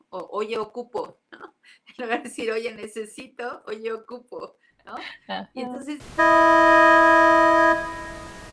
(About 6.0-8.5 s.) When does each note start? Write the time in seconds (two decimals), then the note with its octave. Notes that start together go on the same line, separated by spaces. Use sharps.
6.18 E4 D#5